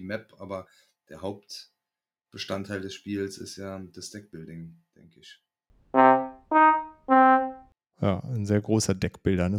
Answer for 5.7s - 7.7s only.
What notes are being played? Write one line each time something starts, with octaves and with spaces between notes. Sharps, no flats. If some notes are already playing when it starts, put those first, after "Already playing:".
C3
D#4
C4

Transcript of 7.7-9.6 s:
Ja, ein sehr großer Deckbilder, ne?